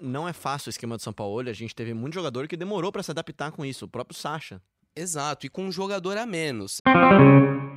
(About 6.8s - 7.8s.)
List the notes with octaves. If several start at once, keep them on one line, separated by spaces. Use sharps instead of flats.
C4
F3
C4
G3
C#3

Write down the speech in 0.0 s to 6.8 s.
Não, não é fácil o esquema do São Paulo. A gente teve muito jogador que demorou para se adaptar com isso. O próprio Sacha. Exato, e com um jogador a menos.